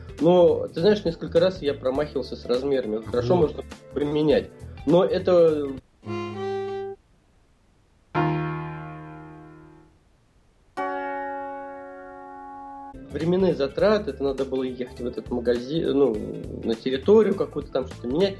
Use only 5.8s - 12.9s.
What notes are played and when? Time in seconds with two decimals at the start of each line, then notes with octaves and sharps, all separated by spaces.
6.04 G#2 F4
6.37 G4
8.15 D#2 F4 A#5
10.77 C#4 F#4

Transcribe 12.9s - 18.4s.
временные затраты, это надо было ехать в этот магазин, ну, на территорию какую-то там что-то менять.